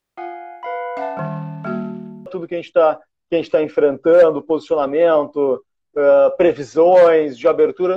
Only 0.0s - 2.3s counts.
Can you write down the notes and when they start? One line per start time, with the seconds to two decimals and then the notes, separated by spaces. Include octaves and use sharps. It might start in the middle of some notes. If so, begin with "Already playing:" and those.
0.17 F4 F5 F#5 G#5
0.63 B4 F5 B5
0.97 C#4 E5 F#5 A5
1.17 D#3 G3
1.64 G3 A#3 F#4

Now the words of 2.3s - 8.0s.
tudo que a gente está tá enfrentando, posicionamento, uh, previsões de abertura,